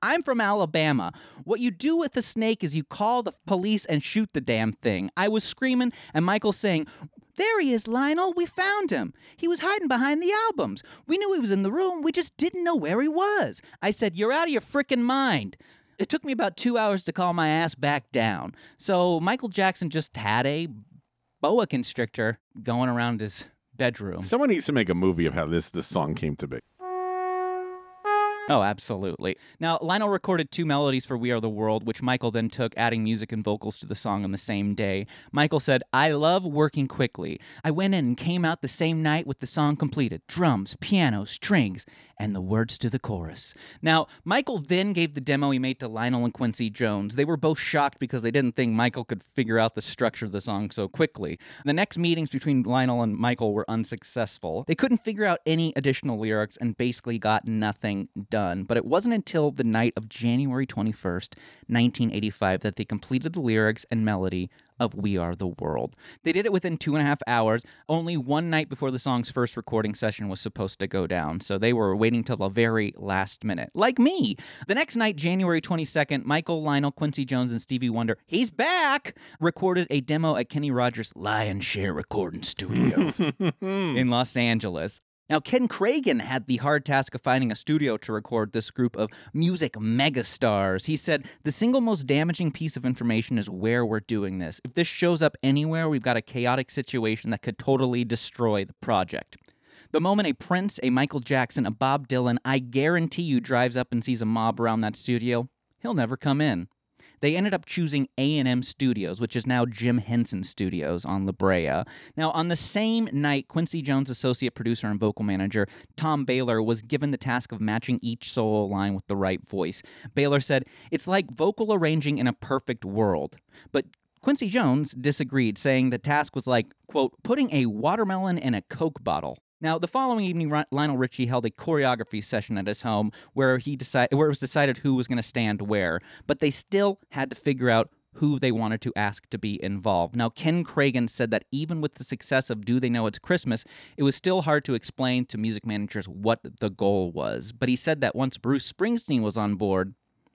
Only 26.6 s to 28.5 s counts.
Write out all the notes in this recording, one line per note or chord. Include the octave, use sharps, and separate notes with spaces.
F#4
G#4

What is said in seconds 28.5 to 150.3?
Oh, absolutely. Now, Lionel recorded two melodies for We Are the World, which Michael then took, adding music and vocals to the song on the same day. Michael said, I love working quickly. I went in and came out the same night with the song completed drums, piano, strings, and the words to the chorus. Now, Michael then gave the demo he made to Lionel and Quincy Jones. They were both shocked because they didn't think Michael could figure out the structure of the song so quickly. The next meetings between Lionel and Michael were unsuccessful. They couldn't figure out any additional lyrics and basically got nothing done. But it wasn't until the night of January 21st, 1985, that they completed the lyrics and melody of We Are the World. They did it within two and a half hours, only one night before the song's first recording session was supposed to go down. So they were waiting till the very last minute, like me. The next night, January 22nd, Michael, Lionel, Quincy Jones, and Stevie Wonder, he's back, recorded a demo at Kenny Rogers' Lion Share Recording Studio in Los Angeles. Now, Ken Kragen had the hard task of finding a studio to record this group of music megastars. He said, The single most damaging piece of information is where we're doing this. If this shows up anywhere, we've got a chaotic situation that could totally destroy the project. The moment a Prince, a Michael Jackson, a Bob Dylan, I guarantee you drives up and sees a mob around that studio, he'll never come in. They ended up choosing A&M Studios, which is now Jim Henson Studios on La Brea. Now, on the same night, Quincy Jones' associate producer and vocal manager, Tom Bahler, was given the task of matching each solo line with the right voice. Bahler said, It's like vocal arranging in a perfect world. But Quincy Jones disagreed, saying the task was like, quote, putting a watermelon in a Coke bottle. Now, the following evening, Lionel Richie held a choreography session at his home where he decided where it was decided who was going to stand where, but they still had to figure out who they wanted to ask to be involved. Now, Ken Kragen said that even with the success of Do They Know It's Christmas, it was still hard to explain to music managers what the goal was. But he said that once Bruce Springsteen was on board,